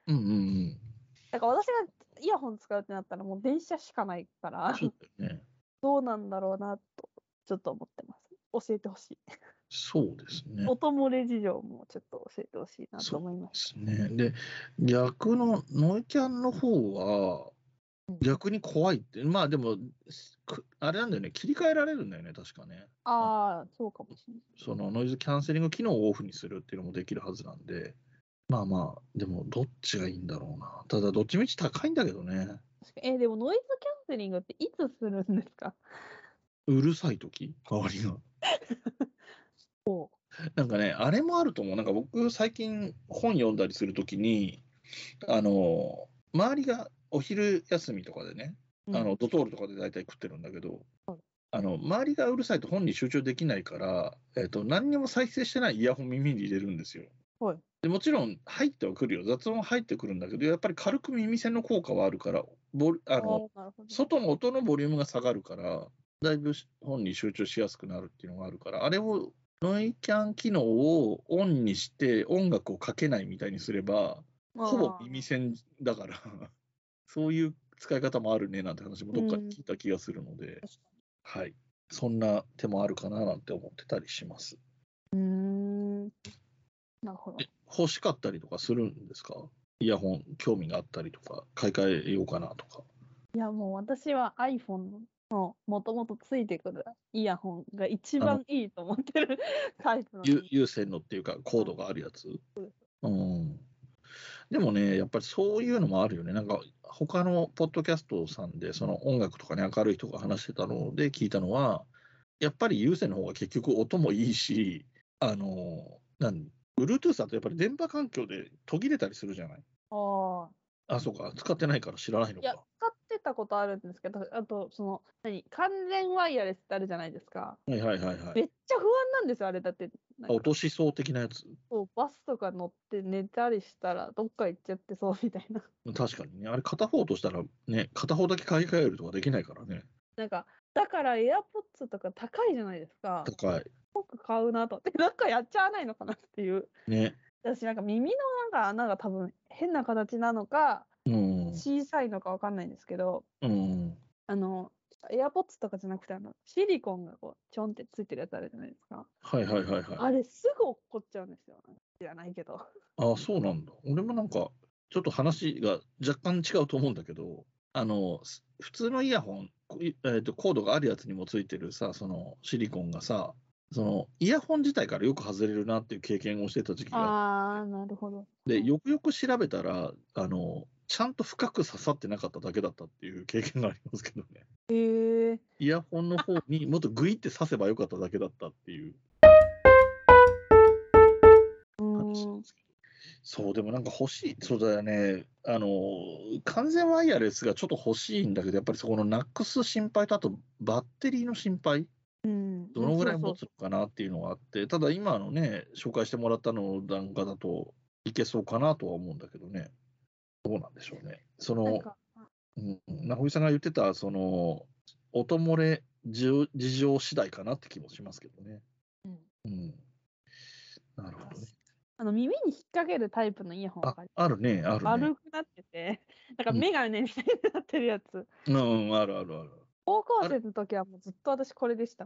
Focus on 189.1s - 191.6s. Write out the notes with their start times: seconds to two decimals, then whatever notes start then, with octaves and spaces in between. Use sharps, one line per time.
189.23 D#5
189.65 C5
190.09 B4
190.51 A4
190.94 A4
191.23 A4